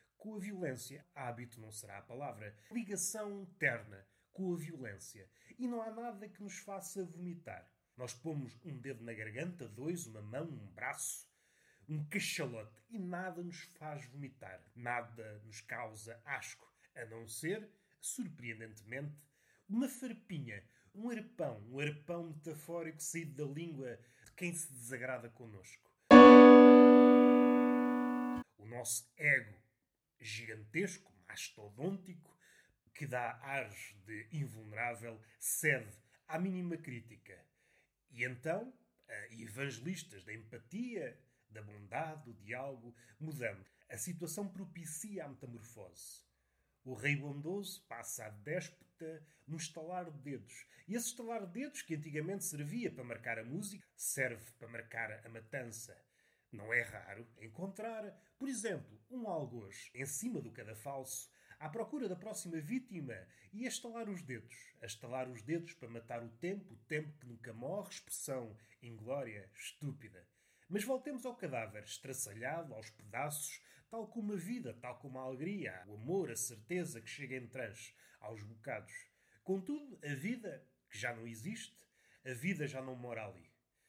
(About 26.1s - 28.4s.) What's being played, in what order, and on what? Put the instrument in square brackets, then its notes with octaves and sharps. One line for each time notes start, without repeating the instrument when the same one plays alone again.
[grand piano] B3 D4 C#5